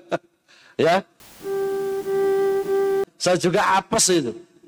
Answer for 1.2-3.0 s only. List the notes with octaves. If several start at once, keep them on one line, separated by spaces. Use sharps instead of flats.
G4
G4
G4